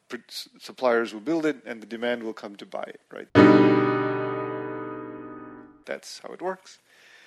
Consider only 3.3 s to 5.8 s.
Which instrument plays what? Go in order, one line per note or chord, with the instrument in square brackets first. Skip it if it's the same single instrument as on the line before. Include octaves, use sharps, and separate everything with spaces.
[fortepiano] B2 D3 G3 D#4